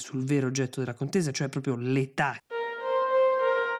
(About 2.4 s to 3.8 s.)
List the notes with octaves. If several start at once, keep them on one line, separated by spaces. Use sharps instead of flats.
A#4
C5
C5
A#4